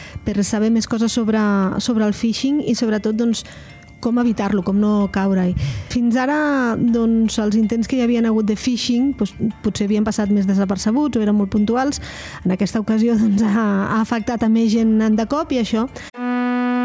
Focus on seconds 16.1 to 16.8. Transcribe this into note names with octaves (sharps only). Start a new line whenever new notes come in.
B3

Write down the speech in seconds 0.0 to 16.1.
per saber més coses sobre, sobre el phishing i sobretot doncs, com evitar-lo, com no caure-hi. Fins ara, doncs, els intents que hi havien hagut de phishing doncs, potser havien passat més desapercebuts o eren molt puntuals. En aquesta ocasió doncs, ha, ha afectat a més gent de cop i això